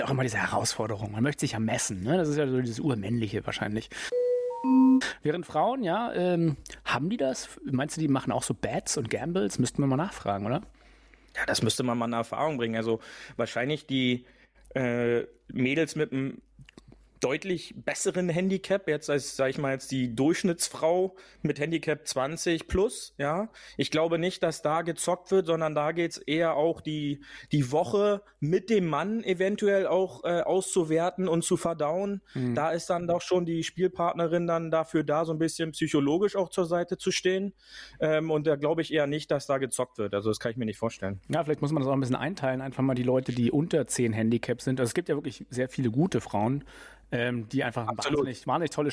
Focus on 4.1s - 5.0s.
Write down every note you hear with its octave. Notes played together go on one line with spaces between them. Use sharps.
B4
A#5
C4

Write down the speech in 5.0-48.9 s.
Während Frauen, ja, ähm, haben die das? Meinst du, die machen auch so Bats und Gambles? Müssten wir mal nachfragen, oder? Ja, das müsste man mal in Erfahrung bringen. Also wahrscheinlich die äh, Mädels mit einem deutlich besseren Handicap jetzt als sag ich mal jetzt die Durchschnittsfrau mit Handicap 20 plus, ja. Ich glaube nicht, dass da gezockt wird, sondern da geht's eher auch die die Woche mit dem Mann eventuell auch äh, auszuwerten und zu verdauen. Mhm. Da ist dann doch schon die Spielpartnerin dann dafür da, so ein bisschen psychologisch auch zur Seite zu stehen. Ähm, und da glaube ich eher nicht, dass da gezockt wird. Also das kann ich mir nicht vorstellen. Ja, vielleicht muss man das auch ein bisschen einteilen. Einfach mal die Leute, die unter 10 Handicap sind. Also es gibt ja wirklich sehr viele gute Frauen ähm, die einfach ein wahnsinnig, wahnsinnig tolles